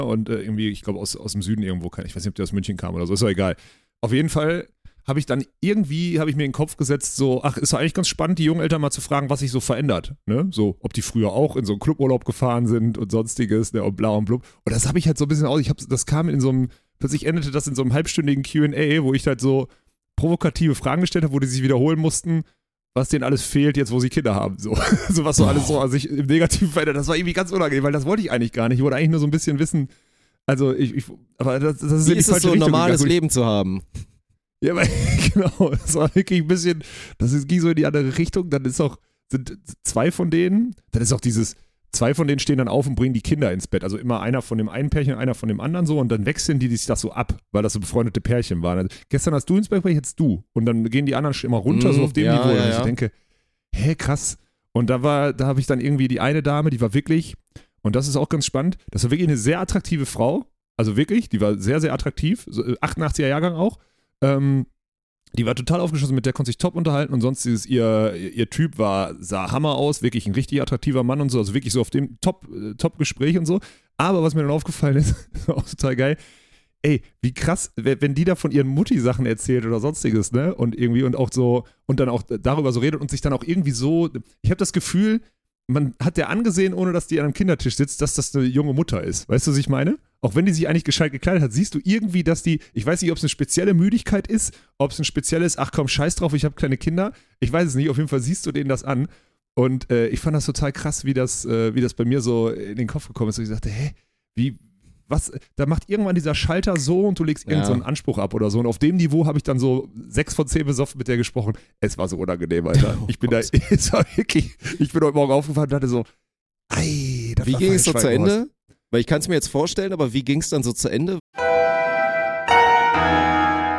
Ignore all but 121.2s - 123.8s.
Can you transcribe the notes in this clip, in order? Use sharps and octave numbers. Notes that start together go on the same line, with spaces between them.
B4 E5 G5
A#4 F#5 A#5
E2 D#4 G#5